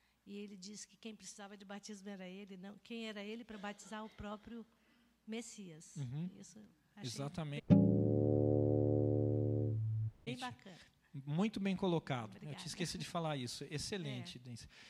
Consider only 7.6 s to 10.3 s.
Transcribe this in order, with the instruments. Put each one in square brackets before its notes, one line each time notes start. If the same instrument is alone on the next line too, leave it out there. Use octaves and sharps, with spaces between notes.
[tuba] D2 [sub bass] A2 [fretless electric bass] E3 G3 C#4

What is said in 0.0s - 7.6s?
e ele diz que quem precisava de batismo era ele, não quem era ele para batizar o próprio Messias. Uhum. Isso achei Exatamente.